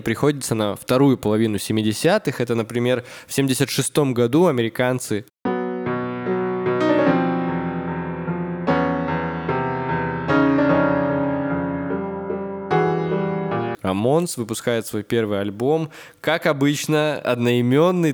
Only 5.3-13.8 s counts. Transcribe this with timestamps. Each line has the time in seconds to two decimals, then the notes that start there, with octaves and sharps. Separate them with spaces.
5.45 F#3 B3
5.86 B2
6.26 F#3
6.66 B2
6.80 D#4
6.89 D4
6.98 C#4
7.06 F3 C4
7.47 E2
7.87 E2
8.27 F3
8.67 E2 B3 C#4
9.08 E2
9.49 C3
9.89 E2
10.28 C#3 C#4 D#4
10.58 D4
10.69 F2 C#4 D#4
11.09 C#3
11.50 F2
11.90 G3
12.30 G3
12.71 E3 F#4 G#4
13.11 G3
13.51 A#2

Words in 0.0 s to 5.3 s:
приходится на вторую половину 70-х. Это, например, в 76 году американцы